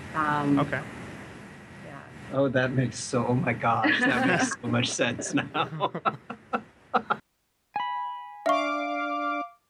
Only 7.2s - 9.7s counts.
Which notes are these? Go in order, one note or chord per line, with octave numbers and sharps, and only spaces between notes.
G#5 B5
D4 D5 E5 F5 C#6 D6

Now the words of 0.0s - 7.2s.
Um, Okay. Oh, that makes so. Oh my gosh, that makes so much sense now.